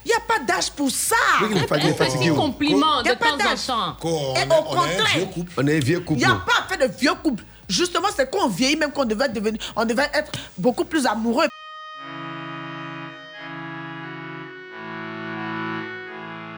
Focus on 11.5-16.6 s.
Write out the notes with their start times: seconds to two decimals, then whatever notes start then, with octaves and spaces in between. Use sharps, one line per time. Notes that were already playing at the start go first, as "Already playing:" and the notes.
Already playing: D#5
11.97 C#3
12.02 E3
13.33 C#3 E3 G#4
14.01 F#4
14.70 A2 E3
15.37 F#4
16.05 A2 E3 G#4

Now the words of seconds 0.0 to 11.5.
Il n'y a pas d'âge pour ça. Oui, a fatigué. Compliment de pas temps en d'âge. temps. Et au on est un contraire, un il n'y a pas fait de vieux couple. Justement, c'est qu'on vieillit, même qu'on devait devenir, on devait être beaucoup plus amoureux.